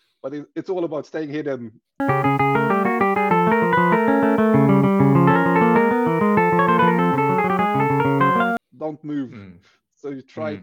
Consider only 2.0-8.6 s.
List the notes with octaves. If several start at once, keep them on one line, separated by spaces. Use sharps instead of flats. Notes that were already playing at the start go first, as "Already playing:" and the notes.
Already playing: C#4
C#3 G4
C#3 G#4
C#3 G#4
A3 A#4
G3 G4
A#3 F#4
G3 G4
G3 G#4
F3 A4
A3 A#4
F3
F3 B4
A3 A#4
C#4
A3
A3
C#3
G3
G3
C#3
F3
C#4 A4
A#4
F3
A4
A#3
G#3 A#4
B3
E3
G#3
F3 A4
F3
C#5
A#3 C5
F3 B4
A#4
C4 A4
C#3 A4
F#3
G#4
F#3
G4
G#3 G#4
C#3
A4
C#3
C#3 A#4
F#3 C5
A#3 F5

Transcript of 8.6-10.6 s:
Don't move. Mm. So you try mm.